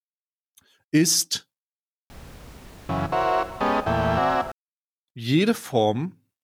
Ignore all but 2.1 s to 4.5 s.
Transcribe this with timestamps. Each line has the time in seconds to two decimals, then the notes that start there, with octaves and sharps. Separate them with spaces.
2.89 F#2 C#3 E3
3.12 E4 F#4 A#4 C5 C#5
3.61 G#3 B3 C#4 G4 D#5 A5
3.86 E2 A#2 A3 E4 G5
4.17 C4 F#4 D5 E5 G#5 A#5